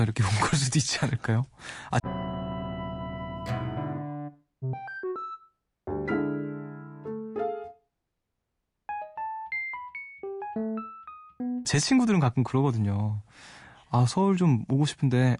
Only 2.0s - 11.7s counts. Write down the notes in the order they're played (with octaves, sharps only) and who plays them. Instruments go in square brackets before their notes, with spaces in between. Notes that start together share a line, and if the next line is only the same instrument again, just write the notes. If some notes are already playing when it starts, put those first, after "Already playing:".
[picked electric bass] D#1 C3 F#3 [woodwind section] E5 B5
[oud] G#2 B2 E4
[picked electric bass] D3
[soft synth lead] C3
G5
G6
F#4
E6
[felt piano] D2 G3
D3 G#3 E4 F6 B6
A3
G#4 A4 F5
[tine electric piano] G#5
D#5
A5
C7
B5
C#7
G4
G#5
A3
E6
D#6
B3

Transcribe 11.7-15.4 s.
제 친구들은 가끔 그러거든요. 아, 서울 좀 오고 싶은데,